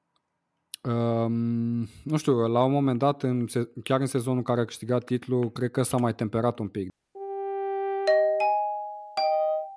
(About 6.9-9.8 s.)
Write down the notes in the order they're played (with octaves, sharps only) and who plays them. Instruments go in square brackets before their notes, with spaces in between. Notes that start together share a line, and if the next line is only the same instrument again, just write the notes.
[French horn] G4
[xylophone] D#5
G#5
[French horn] D#5 [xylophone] G5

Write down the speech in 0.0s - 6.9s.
Um, nu știu, la un moment dat, în, chiar în sezonul în care a câștigat titlul, cred că s-a mai temperat un pic